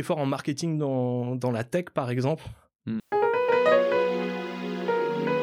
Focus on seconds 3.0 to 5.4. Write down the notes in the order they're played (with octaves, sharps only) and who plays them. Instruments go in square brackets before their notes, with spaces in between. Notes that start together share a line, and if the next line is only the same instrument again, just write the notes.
[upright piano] G#4
A#4
[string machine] F#3 B3 F4 G#4 [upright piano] B4
[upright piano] A#4
B4
D#5
C#5
B4
[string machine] D#3 F#3 A#3 C#4 G#4 [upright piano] A#4
[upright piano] B4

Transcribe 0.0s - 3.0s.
fort en marketing dans, dans la tech, par exemple, Mm.